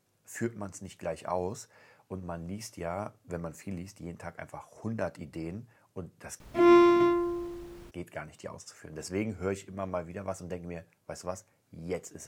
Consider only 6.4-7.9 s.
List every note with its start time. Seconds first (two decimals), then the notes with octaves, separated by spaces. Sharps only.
6.57 F4